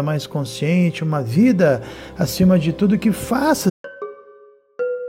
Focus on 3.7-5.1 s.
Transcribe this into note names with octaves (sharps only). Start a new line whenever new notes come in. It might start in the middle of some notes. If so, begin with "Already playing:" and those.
C#5
G#4
B4